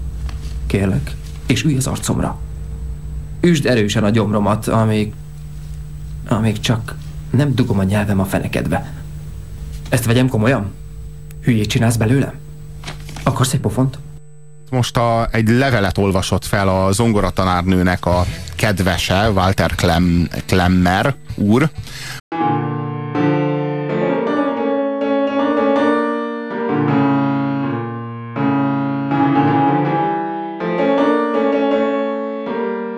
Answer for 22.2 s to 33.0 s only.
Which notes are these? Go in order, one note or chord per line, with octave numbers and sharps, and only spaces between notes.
E3
A#2 D3
D3 F3
F3 A3
C#4
G3 A#3
D4
C#4
A#3
A3 C#4
A3 C#4
C#4
A#3 D4
A3 C#4
A#3 D4
G3 A#3
A#2 D3
A2 C#3
A#2
A2 C#3
C#3 E3
C#3 E3
A#2 D3
C#3 E3
D3 F3
E3 G3
F3 A3
A3 C#4
A#3 D4
A3 C#4
A3 C#4
A3 C#4
G3 A#3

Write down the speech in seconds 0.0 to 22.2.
kérlek, és ülj az arcomra. Üsd erősen a gyomromat, amíg, amíg csak nem dugom a nyelvem a fenekedbe. Ezt vegyem komolyan? Hülyét csinálsz belőlem? Akarsz egy pofont? Most a, egy levelet olvasott fel a zongoratanárnőnek a kedvese, Walter Klem, Klemmer úr,